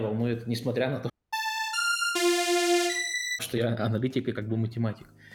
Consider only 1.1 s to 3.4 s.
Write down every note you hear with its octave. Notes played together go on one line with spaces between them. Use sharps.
A5
F6
F4
B6